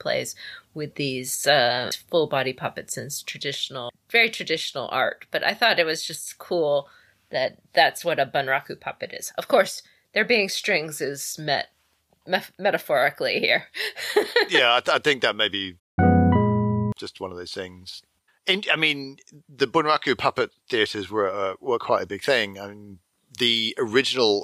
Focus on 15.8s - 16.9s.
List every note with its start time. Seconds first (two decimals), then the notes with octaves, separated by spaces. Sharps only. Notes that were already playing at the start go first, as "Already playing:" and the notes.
15.98 F#2 F3 G#3 B3 F#5
16.32 A#2 G#3 B5